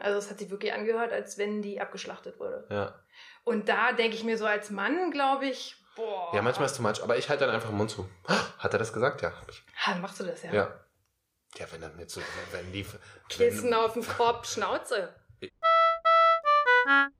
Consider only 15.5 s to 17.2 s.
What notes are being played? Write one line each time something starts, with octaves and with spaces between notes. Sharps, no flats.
E5
E5
D5
B4
C#4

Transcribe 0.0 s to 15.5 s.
Also es hat sich wirklich angehört, als wenn die abgeschlachtet wurde. Ja. Und da denke ich mir so als Mann, glaube ich, boah. ja, manchmal ist too much, aber ich halte dann einfach den Mund zu. Hat er das gesagt? Ja, hab ich. Ha, machst du das ja? Ja. Ja, wenn dann nicht so, wenn die, Kissen auf dem Korb, Schnauze.